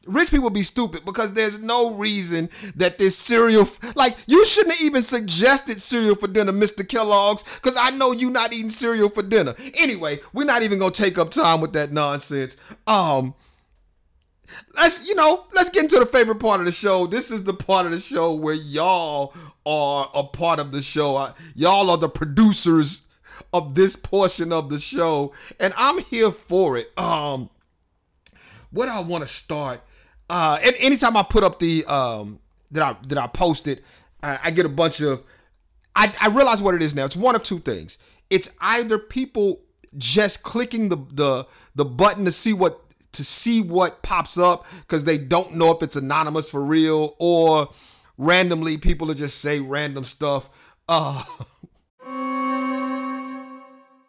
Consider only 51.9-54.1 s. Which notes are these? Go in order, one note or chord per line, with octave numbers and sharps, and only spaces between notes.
C4 C#5